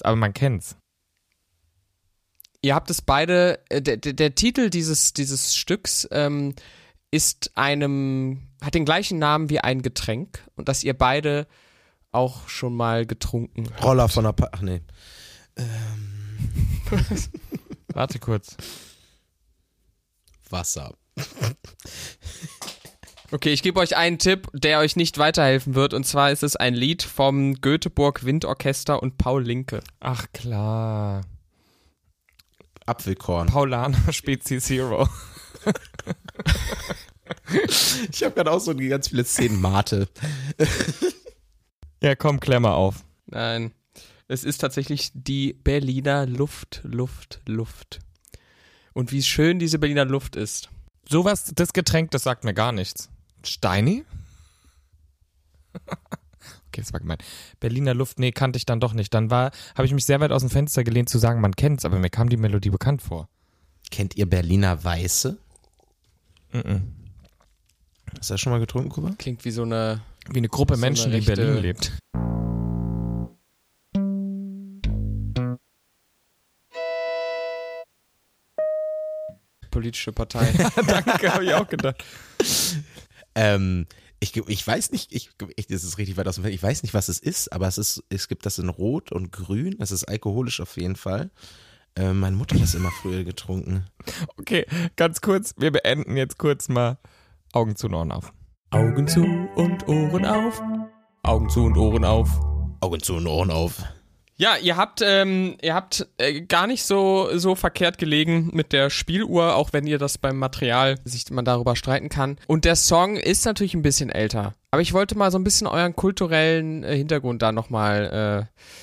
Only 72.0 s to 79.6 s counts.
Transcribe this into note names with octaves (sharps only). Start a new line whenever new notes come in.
A#1
G3
G#1
B2
B4 E5
D#5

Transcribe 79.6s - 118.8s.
politische Partei. Danke, habe ich auch gedacht. Ähm, ich, ich weiß nicht, ich, ich, das ist richtig weit aus dem Fenster. Ich weiß nicht, was es ist, aber es ist, es gibt das in Rot und Grün. Es ist alkoholisch auf jeden Fall. Äh, meine Mutter hat das immer früher getrunken. Okay, ganz kurz, wir beenden jetzt kurz mal Augen zu und Ohren auf. Augen zu und Ohren auf. Augen zu und Ohren auf. Augen zu und Ohren auf. Ja, ihr habt, ähm, ihr habt äh, gar nicht so, so verkehrt gelegen mit der Spieluhr, auch wenn ihr das beim Material sich man darüber streiten kann. Und der Song ist natürlich ein bisschen älter. Aber ich wollte mal so ein bisschen euren kulturellen äh, Hintergrund da nochmal äh,